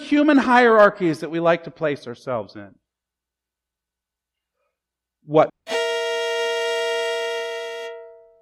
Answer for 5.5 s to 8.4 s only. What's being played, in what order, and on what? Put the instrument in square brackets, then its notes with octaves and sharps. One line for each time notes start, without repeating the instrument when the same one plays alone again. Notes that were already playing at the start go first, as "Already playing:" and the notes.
[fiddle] A#4 E5